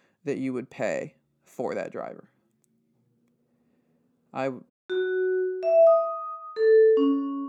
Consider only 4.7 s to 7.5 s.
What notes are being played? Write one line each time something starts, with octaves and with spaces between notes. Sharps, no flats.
F#4
E5
D#6
A4
C#4